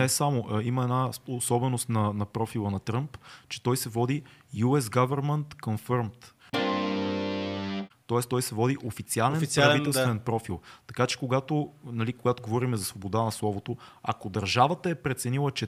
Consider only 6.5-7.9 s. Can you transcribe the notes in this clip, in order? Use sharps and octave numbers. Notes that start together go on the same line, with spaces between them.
G3 A#3 C4 D4 F4